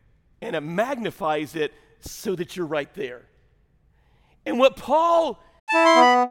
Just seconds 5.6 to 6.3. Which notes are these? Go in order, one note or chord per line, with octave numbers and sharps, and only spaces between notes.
E4 A5
C6
B3
B5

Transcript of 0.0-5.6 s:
and it magnifies it so that you're right there. And what Paul